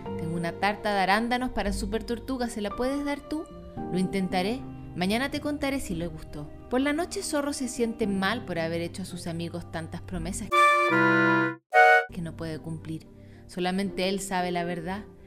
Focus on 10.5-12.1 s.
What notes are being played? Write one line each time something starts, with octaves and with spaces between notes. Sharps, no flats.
F4 D5 D6
C3 G3 E4 F4 B4
A#4 C#5 D#5 F#5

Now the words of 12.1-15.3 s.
que no puede cumplir. Solamente él sabe la verdad.